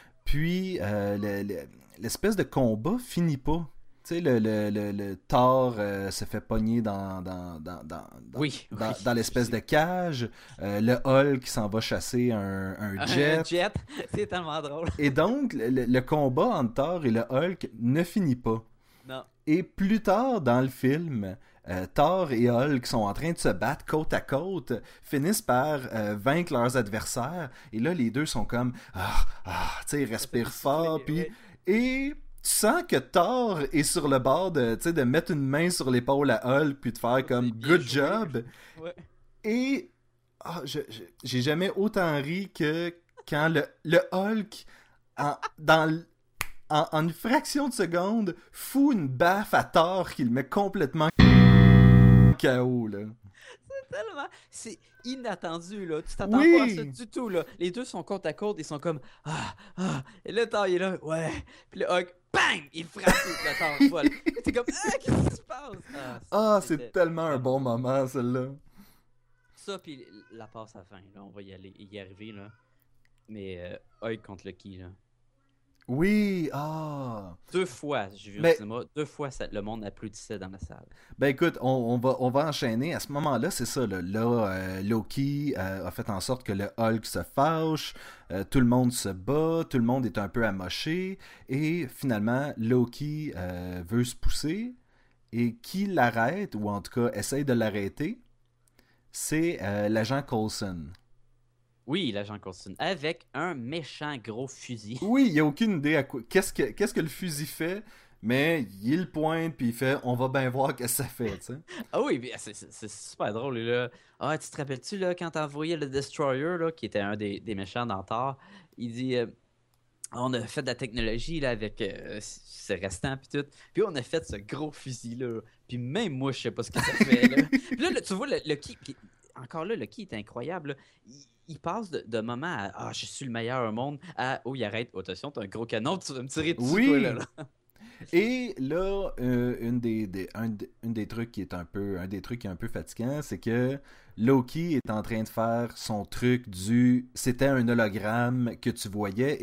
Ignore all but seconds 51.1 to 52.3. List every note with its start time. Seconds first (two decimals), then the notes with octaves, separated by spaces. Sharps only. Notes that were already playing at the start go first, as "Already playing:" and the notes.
51.19 B1 G2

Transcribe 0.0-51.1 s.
puis euh, le- le- l'espèce de combat finit pas. Tu sais, le, le, le, le Thor euh, se fait pogner dans, dans, dans, dans, dans, Oui, dans, oui. dans l'espèce de cage, euh, le Hulk s'en va chasser un, un jet, Un jet, c'est tellement drôle. et donc, le, combat entre Thor et le Hulk ne finit pas. Non. Et plus tard dans le film, euh, Thor et Hulk sont en train de se battre côte à côte, finissent par euh, vaincre leurs adversaires, et là les deux sont comme ah ah, tu sais, ils respirent fort, puis et tu sens que Thor est sur le bord de tu sais de mettre une main sur l'épaule à Hulk puis de faire comme good joué. job. Ouais. Et ah, j'ai jamais autant ri que quand le, le Hulk, en, dans, en, en une fraction de seconde, fout une baffe à Thor qui le met complètement